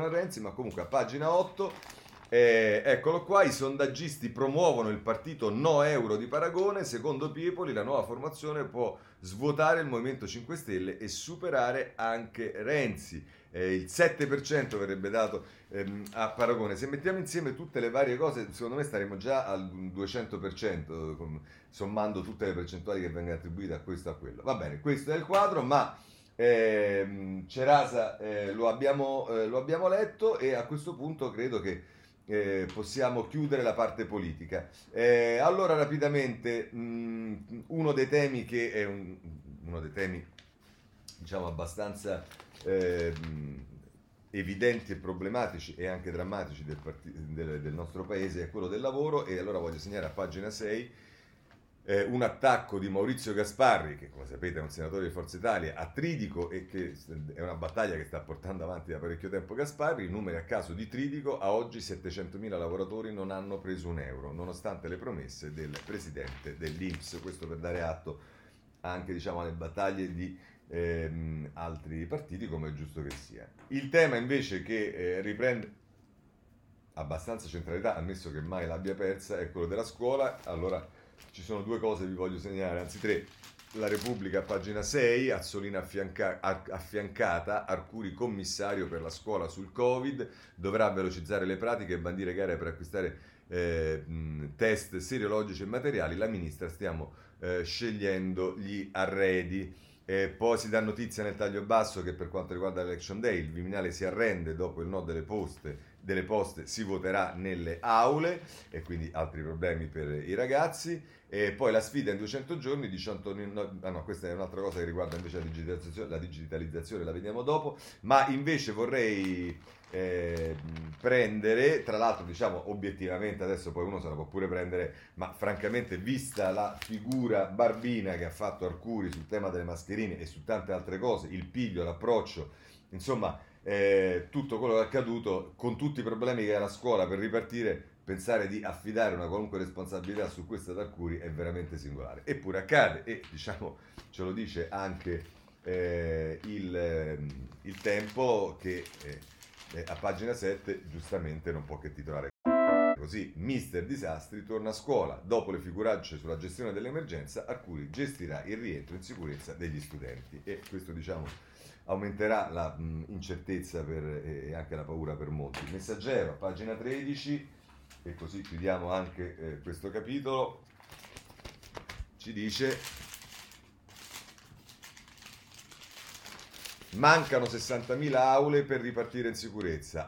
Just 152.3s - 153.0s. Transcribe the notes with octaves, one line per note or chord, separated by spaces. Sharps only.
C4 E4 E5
B3 D4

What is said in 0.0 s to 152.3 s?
a Renzi, ma comunque a pagina 8 eh, eccolo qua, i sondaggisti promuovono il partito no euro di Paragone, secondo Piepoli la nuova formazione può svuotare il Movimento 5 Stelle e superare anche Renzi. Eh, il 7% verrebbe dato ehm, a Paragone. Se mettiamo insieme tutte le varie cose, secondo me staremo già al 200%, sommando tutte le percentuali che vengono attribuite a questo e a quello. Va bene, questo è il quadro, ma... Eh, Cerasa eh, lo, abbiamo, eh, lo abbiamo letto e a questo punto credo che eh, possiamo chiudere la parte politica. Eh, allora, rapidamente, mh, mm, uno dei temi che è un, uno dei temi, diciamo, abbastanza eh, evidenti e problematici e anche drammatici del, part- del, del nostro paese è quello del lavoro e allora voglio segnare a pagina 6 eh, un attacco di Maurizio Gasparri, che come sapete è un senatore di Forza Italia, a Tridico e che è una battaglia che sta portando avanti da parecchio tempo Gasparri, i numeri a caso di Tridico, a oggi 700.000 lavoratori non hanno preso un euro, nonostante le promesse del presidente dell'Inps, questo per dare atto anche diciamo, alle battaglie di ehm, altri partiti, come è giusto che sia. Il tema invece che eh, riprende abbastanza centralità, ammesso che mai l'abbia persa, è quello della scuola, allora ci sono due cose che vi voglio segnalare, anzi tre. La Repubblica, pagina 6, Azzolina affianca, affiancata, Arcuri commissario per la scuola sul Covid, dovrà velocizzare le pratiche e bandire gare per acquistare eh, test seriologici e materiali. La ministra stiamo eh, scegliendo gli arredi. E poi si dà notizia nel taglio basso che per quanto riguarda l'Election Day il Viminale si arrende dopo il no delle poste delle poste si voterà nelle aule e quindi altri problemi per i ragazzi. E poi la sfida in 200 giorni, 18, no, ah no, questa è un'altra cosa che riguarda invece la digitalizzazione, la digitalizzazione, la vediamo dopo, ma invece vorrei eh, prendere, tra l'altro diciamo obiettivamente, adesso poi uno se la può pure prendere, ma francamente vista la figura barbina che ha fatto Arcuri sul tema delle mascherine e su tante altre cose, il piglio, l'approccio, insomma eh, tutto quello che è accaduto, con tutti i problemi che ha la scuola per ripartire, pensare di affidare una qualunque responsabilità su questa ad Arcuri è veramente singolare. Eppure accade e diciamo ce lo dice anche eh, il, ehm, il, tempo che eh, a pagina 7 giustamente non può che titolare